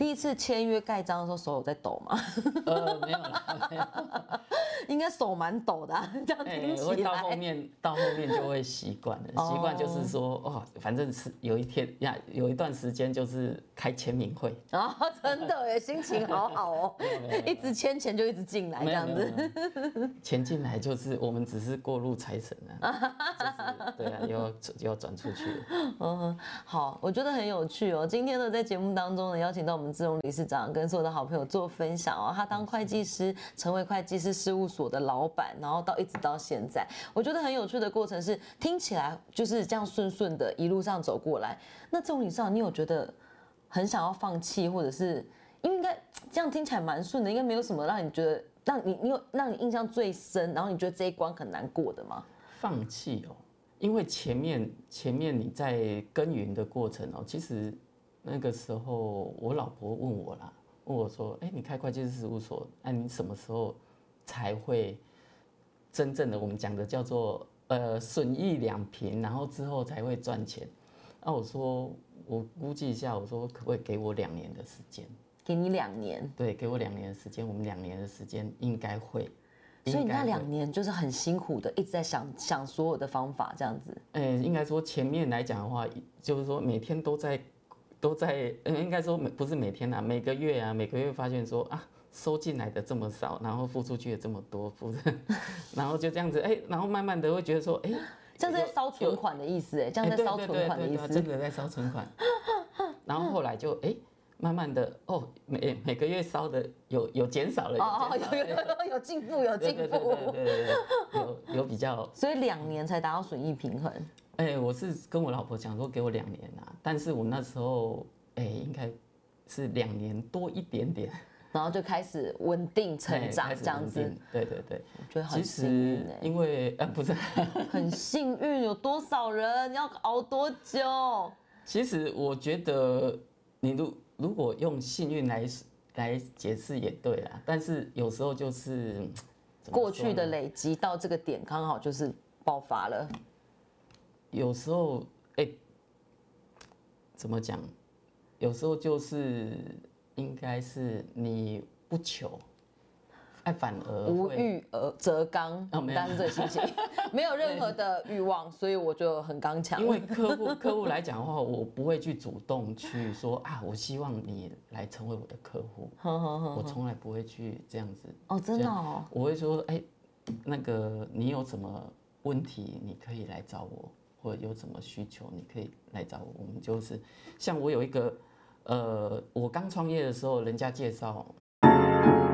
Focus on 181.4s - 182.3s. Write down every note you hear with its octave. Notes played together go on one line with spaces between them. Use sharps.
F2 C#3 F#3 A3 A5
F2 C#3 F#3 A3 G#5